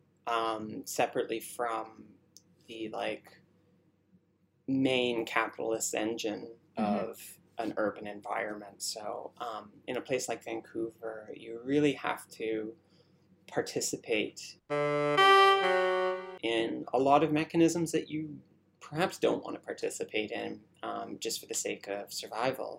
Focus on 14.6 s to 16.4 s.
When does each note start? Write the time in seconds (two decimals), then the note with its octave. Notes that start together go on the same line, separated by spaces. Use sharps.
14.70 D3
15.17 G4
15.63 F#3